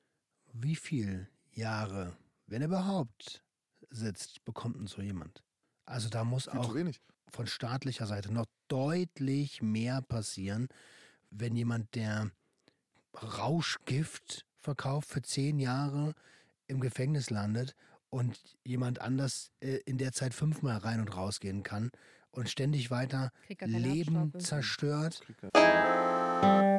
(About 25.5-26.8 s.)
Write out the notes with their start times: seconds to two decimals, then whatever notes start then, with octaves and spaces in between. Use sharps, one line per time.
25.55 F2 E3 G#3 D#4 E4 G#4
25.83 F3 C4 A4
26.43 G3